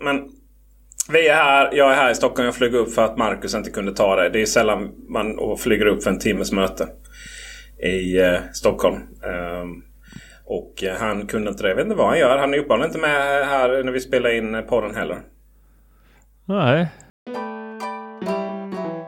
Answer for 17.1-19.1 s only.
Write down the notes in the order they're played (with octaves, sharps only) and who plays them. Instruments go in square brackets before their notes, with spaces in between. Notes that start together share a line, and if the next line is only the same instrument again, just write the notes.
[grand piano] B3
[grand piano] A3 [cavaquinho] D5 G5 B5 D6
[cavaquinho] D5 G5 B5 D6
[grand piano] F#3
[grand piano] G3 [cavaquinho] E4 G4 C#5
[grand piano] G3
[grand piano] F#3 [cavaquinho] E4 G4 C#5
[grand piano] E3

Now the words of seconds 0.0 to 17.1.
Men Vi är här, jag är här i Stockholm. Jag flyger upp för att Marcus inte kunde ta det. Det är sällan man flyger upp för en timmes möte i eh, Stockholm. Um, och eh, han kunde inte det. Jag vet inte vad han gör. Han är uppenbarligen inte med här när vi spelar in podden heller. Nej,